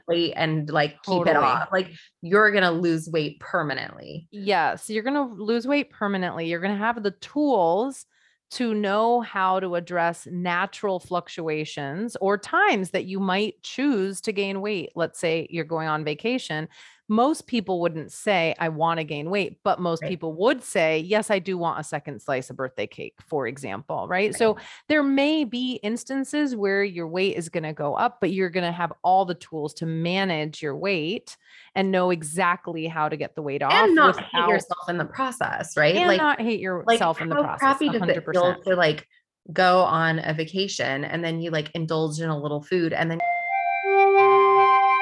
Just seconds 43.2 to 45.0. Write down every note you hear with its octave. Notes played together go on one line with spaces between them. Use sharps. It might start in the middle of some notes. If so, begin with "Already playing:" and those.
Already playing: F5
G5
G4
C6
G5